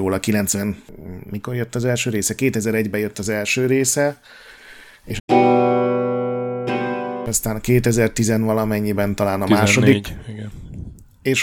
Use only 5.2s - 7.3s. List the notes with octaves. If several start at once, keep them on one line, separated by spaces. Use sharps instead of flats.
B2 G3 B3 F#4
G3 B3 F#4 C5